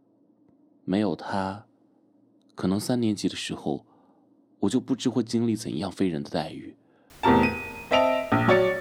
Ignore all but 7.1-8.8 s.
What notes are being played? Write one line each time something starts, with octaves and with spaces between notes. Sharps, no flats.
E2 A2 C3 A#4 A5
D#7
C4 D#5 E5 A5 D7 F7
A#1
F#3 C#5 D5 A6 C#7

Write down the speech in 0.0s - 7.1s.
没有他，可能三年级的时候，我就不知会经历怎样非人的待遇，